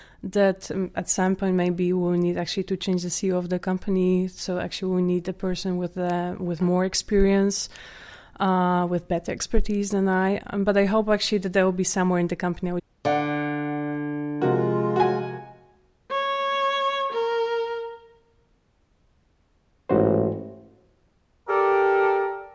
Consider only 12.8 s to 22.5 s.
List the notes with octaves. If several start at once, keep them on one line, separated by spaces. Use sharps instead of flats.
D3 D5 F5 F#5
C3 F3 G#3 F4 F#4 A#4
F#4 G#5
C#5
A#4
A1 G#2 F#4 C5
G4 A4 A#4 D5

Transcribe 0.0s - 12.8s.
that um, at some point maybe we'll need actually to change the CEO of the company. So actually we need a person with uh, with more experience, uh, with better expertise than I. Um, but I hope actually that there will be somewhere in the company I will